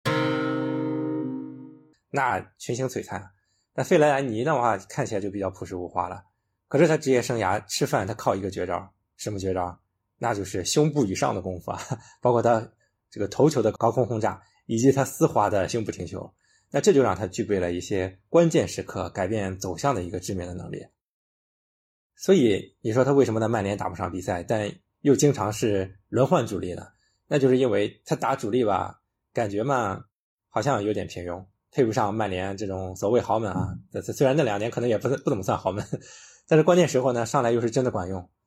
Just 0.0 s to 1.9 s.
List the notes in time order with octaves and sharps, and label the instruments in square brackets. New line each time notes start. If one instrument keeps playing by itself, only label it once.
[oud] C3 D#3 C4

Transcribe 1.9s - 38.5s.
那群星璀璨。那费莱尼的话，看起来就比较朴实无华了。可是他职业生涯吃饭，他靠一个绝招，什么绝招？那就是胸部以上的功夫啊，包括他这个头球的高空轰炸，以及他丝滑的胸部停球。那这就让他具备了一些关键时刻改变走向的一个致命的能力。所以你说他为什么在曼联打不上比赛，但又经常是轮换主力呢？那就是因为他打主力吧，感觉嘛好像有点平庸，配不上曼联这种所谓豪门啊。虽然那两年可能也不不怎么算豪门，但是关键时候呢，上来又是真的管用。